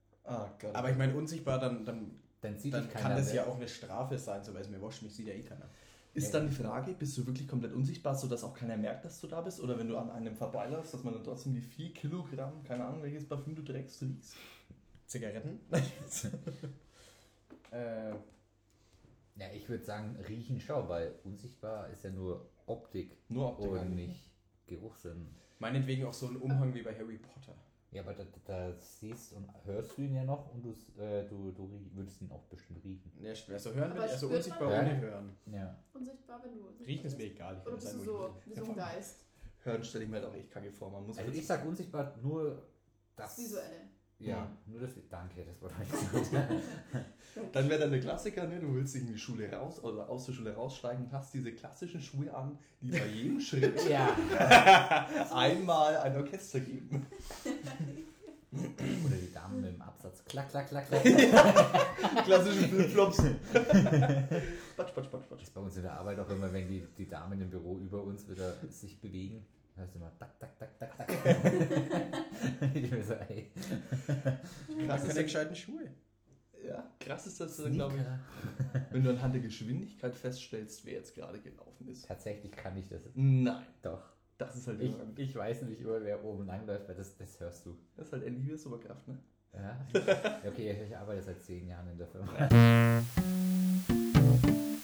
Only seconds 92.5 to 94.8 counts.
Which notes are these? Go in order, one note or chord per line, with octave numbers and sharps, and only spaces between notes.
A#2
F#3
A#3 F4
B1 D3
A3 D4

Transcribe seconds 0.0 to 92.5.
Ah Gott. aber ich meine, unsichtbar, dann, dann, Dann sieht dann kann das ja auch eine Strafe sein, so weil es mir wurscht, mich sieht ja eh keiner. ist dann die Frage, bist du wirklich komplett unsichtbar, sodass auch keiner merkt, dass du da bist? Oder wenn du an einem vorbeiläufst, dass man dann trotzdem die 4 Kilogramm, keine Ahnung, welches Parfüm du trägst, riechst? Zigaretten? äh, Ja, ich würde sagen, riechen schon, weil unsichtbar ist ja nur Optik Nur Optik. und nicht Geruchssinn. meinetwegen auch so ein Umhang wie bei Harry Potter. Ja, aber da, da siehst und hörst du ihn ja noch und du, äh, du, du rie- würdest ihn auch bestimmt riechen. Ja, schwer so hören, Aber also unsichtbar man- ohne hören. Ja. Unsichtbar, wenn du. unsichtbar Riechen ist mir egal. Ich Oder bist du so, wie so ein Geist? Hören stelle ich mir halt auch echt kacke vor. Man muss Also ich sag unsichtbar nur das. Das Visuelle. Ja, nur das. Danke, das war nicht gut. Dann wäre dann der Klassiker, ne? du willst dich in die Schule raus oder aus der Schule raussteigen und hast diese klassischen Schuhe an, die bei jedem Schritt einmal ein Orchester geben. Oder die Damen mit dem Absatz. Klack, klack, klack, klack. Klassische Flipflops. Batsch, batsch, batsch, batsch. Das ist bei uns in der Arbeit auch immer, wenn die, die Damen im Büro über uns wieder sich bewegen. Hörst du immer tak, tak, tak, tak, tak. ich mir so, ey. Krass, keine gescheiten Schuhe. Ja, krass ist das, glaube ich, wenn du anhand der Geschwindigkeit feststellst, wer jetzt gerade gelaufen ist. Tatsächlich kann ich das. Nein, Doch. das ist halt Ich, ich weiß nicht immer, wer oben langläuft, weil das, das hörst du. Das ist halt ähnlich wie das Superkraft, ne? Ja. Okay, ich arbeite seit zehn Jahren in der Firma.